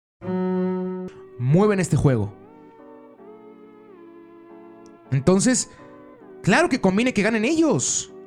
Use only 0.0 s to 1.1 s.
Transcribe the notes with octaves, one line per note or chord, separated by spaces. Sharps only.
F#3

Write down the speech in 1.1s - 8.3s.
mueven este juego. Entonces, Claro que conviene que ganen ellos.